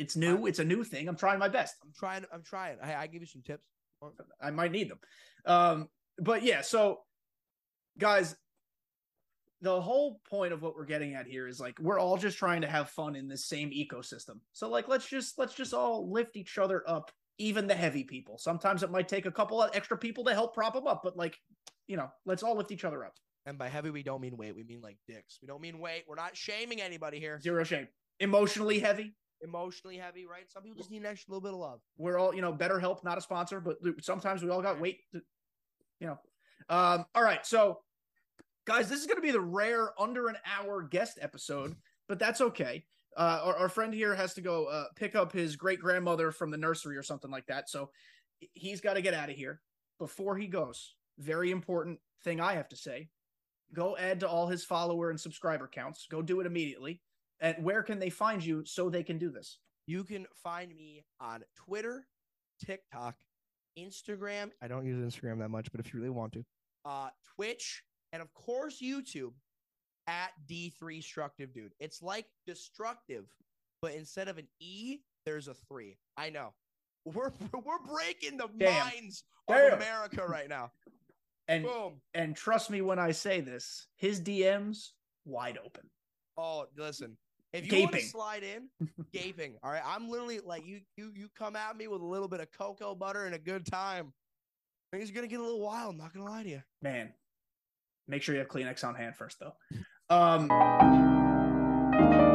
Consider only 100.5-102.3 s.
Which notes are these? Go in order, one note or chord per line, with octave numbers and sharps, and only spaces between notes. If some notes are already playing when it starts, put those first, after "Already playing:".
Already playing: B2 G#3 B3 D4 D#5 G#5 B5
G5
C2 C3 D#3 G3 G5
D#5
D#2 D#3 G#3 D4 F5
D#5
D5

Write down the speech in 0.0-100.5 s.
It's new. It's a new thing. I'm trying my best. I'm trying. I'm trying. I, I give you some tips. I might need them. Um, but yeah, so guys, the whole point of what we're getting at here is like we're all just trying to have fun in this same ecosystem. So like let's just let's just all lift each other up, even the heavy people. Sometimes it might take a couple of extra people to help prop them up, but like, you know, let's all lift each other up. And by heavy, we don't mean weight. We mean like dicks. We don't mean weight. We're not shaming anybody here. Zero shame. Emotionally heavy. Emotionally heavy, right? Some people just need an extra little bit of love. We're all, you know, better help, not a sponsor, but sometimes we all got weight, to, you know. Um, all right, so guys, this is going to be the rare under an hour guest episode, but that's okay. Uh, our, our friend here has to go uh, pick up his great grandmother from the nursery or something like that, so he's got to get out of here before he goes. Very important thing I have to say: go add to all his follower and subscriber counts. Go do it immediately. And where can they find you so they can do this? You can find me on Twitter, TikTok, Instagram. I don't use Instagram that much, but if you really want to, uh, Twitch, and of course YouTube at D3structiveDude. It's like destructive, but instead of an E, there's a three. I know. We're we're breaking the Damn. minds Damn. of America right now. And Boom. and trust me when I say this, his DMs wide open. Oh, listen. If you want to Gaping. slide in, gaping. All right. I'm literally like you you you come at me with a little bit of cocoa butter and a good time. Things are gonna get a little wild, I'm not gonna lie to you. Man, make sure you have Kleenex on hand first, though. Um,